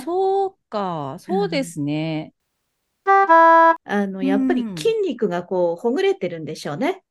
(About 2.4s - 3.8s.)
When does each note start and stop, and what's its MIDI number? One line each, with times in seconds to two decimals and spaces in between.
3.07 3.23 67
3.28 3.71 64